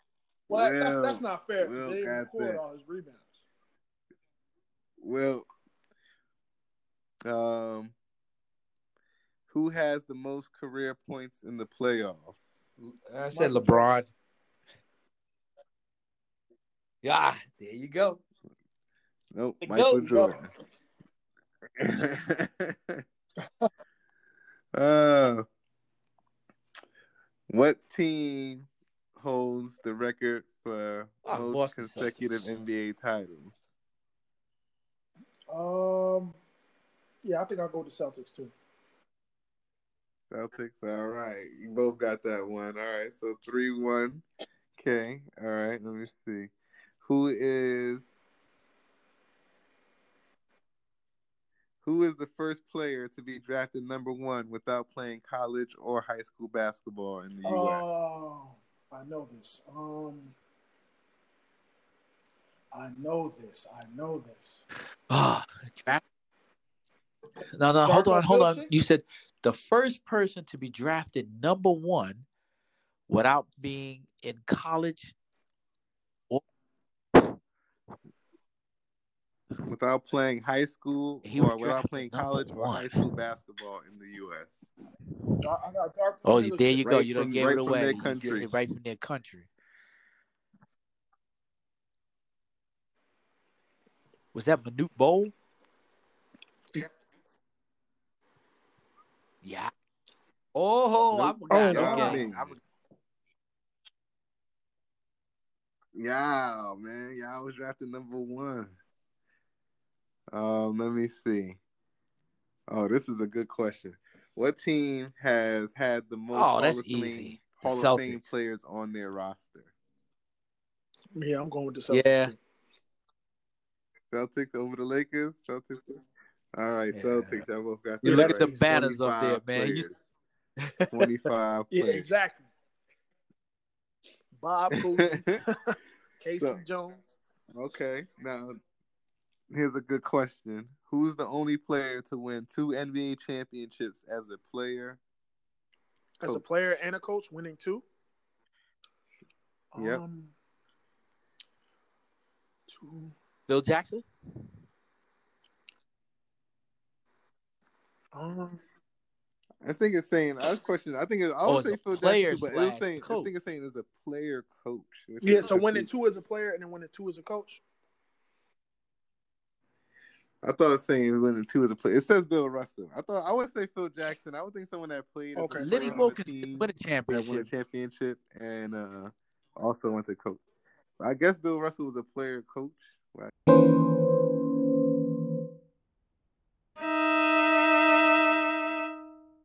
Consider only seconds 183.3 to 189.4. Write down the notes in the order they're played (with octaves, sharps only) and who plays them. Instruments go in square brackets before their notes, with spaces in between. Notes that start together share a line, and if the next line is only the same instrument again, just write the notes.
[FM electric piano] D#3 E3 A#3 C#4 B4 C5
[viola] D#4 E5